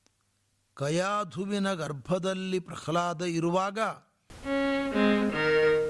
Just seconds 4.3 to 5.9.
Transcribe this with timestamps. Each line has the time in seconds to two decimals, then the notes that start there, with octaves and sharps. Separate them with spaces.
4.44 C#4
4.92 G#3 C4
5.32 D#3 A#4